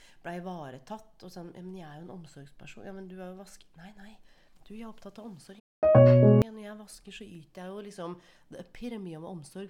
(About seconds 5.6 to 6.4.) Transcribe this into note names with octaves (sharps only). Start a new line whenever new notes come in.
D#5
B2 C#5
G#3